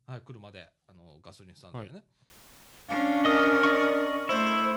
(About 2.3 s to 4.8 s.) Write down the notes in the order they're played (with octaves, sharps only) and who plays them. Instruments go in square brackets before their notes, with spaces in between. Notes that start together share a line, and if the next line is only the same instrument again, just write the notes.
[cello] C#4 D4 [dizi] F5
[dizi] A#4 [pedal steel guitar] D#5 D#6
[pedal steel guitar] D5 D#5 C#6
[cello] A3 [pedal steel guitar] E4 [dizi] C5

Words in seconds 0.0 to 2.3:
はい、車であのガソリンスタンドでね、